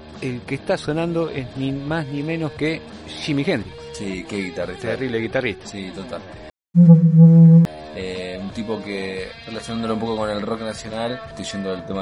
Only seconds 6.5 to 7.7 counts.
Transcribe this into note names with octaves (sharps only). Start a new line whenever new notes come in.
F3
E3
E3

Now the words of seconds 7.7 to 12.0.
Eh, un tipo que, relacionándolo un poco con el rock nacional, estoy yendo al tema